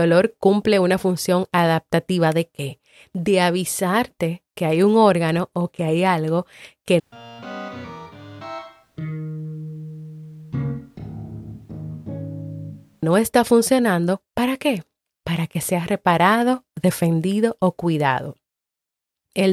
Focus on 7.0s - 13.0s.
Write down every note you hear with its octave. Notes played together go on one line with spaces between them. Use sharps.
A#2 F5
G3 B3 C#4 C5 D#5 F#5
F#2 B2 B3 C#4
E2 A#4 D6
G#2 D3
E4 E5 G5 A#5 C6 C#6
D#3
D2 C#3 A#3 C#4
D1 G#1
G#1 D#2
G#2 D#3 C#4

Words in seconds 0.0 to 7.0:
dolor cumple una función adaptativa de qué? De avisarte que hay un órgano o que hay algo que